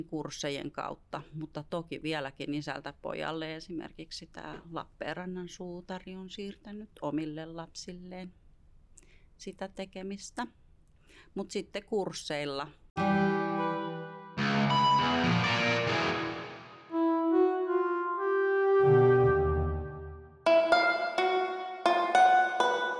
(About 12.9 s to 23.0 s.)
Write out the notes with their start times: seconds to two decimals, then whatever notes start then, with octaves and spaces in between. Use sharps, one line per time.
12.97 E3 G3 G4
13.59 B4
14.38 C#2
14.71 B5
14.99 E2
15.24 A#2 F3
15.44 A#4 D5
15.87 E3 G#3
16.92 E4
17.31 F#4
17.68 F4
18.16 G4
18.81 B2 D3
19.26 D#2
20.46 E4
20.72 F5
21.18 F#4
21.86 F4
22.15 F#5
22.60 B4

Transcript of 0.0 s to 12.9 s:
kurssejen kautta, mutta toki vieläkin isältä pojalle esimerkiksi tämä Lappeenrannan suutari on siirtänyt omille lapsilleen sitä tekemistä. Mutta sitten kursseilla,